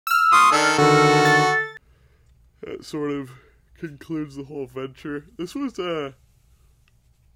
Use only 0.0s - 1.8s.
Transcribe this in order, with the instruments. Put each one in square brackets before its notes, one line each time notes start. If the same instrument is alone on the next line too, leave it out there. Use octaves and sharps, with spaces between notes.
[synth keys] E6 F6
[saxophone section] A#3 F4 [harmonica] C6 C#6 D#6
[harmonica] D#3 A4 [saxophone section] D4
[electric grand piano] D3 D#3 [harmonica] F#4 [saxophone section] A4
[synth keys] A6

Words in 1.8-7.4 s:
that sort of concludes the whole venture. This was uh.